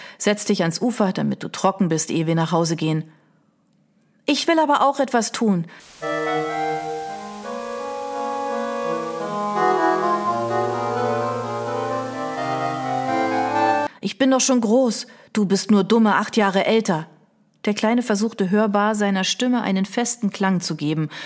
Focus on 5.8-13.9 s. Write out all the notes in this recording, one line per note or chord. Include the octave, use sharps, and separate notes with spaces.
D#3 D5 E5
E5 F#5
D#3
F5 G5
D#3
G#3
A#3 B4 C#5
C#4
A#3
A#3
E3
G#3
E3 F#4 G#4
E4 F#4
G#3
F4
A#2 F4
F#4 G#4
B3
G#4 A#4
A#2 A4 B4
A#4 C5
A#2
G#4 A#4
C4 A4 B4
C5 D5
D#3
D5 E5
C3 D#5 F5
E5
D#5 F5
C4
E5 F#5
A2 F5 G5
F#5 G#5
D4
G5 A5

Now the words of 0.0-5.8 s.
Setz dich ans Ufer, damit du trocken bist, ehe wir nach Hause gehen. Ich will aber auch etwas tun.